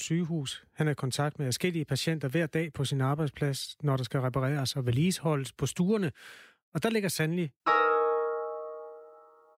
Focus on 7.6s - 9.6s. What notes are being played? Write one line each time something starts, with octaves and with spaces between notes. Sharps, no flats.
A#4 D#5 G#5 C#6 D#6 E6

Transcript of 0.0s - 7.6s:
sygehus. Han er i kontakt med forskellige patienter hver dag på sin arbejdsplads, når der skal repareres og vedligeholdes på stuerne. Og der ligger sandelig